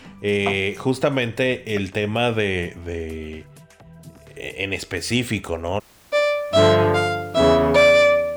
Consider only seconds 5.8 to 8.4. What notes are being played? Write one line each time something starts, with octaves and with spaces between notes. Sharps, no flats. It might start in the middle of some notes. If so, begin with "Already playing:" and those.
D5
G2 D3 F3 E5
F5
E2 C#3 E3 E5
D5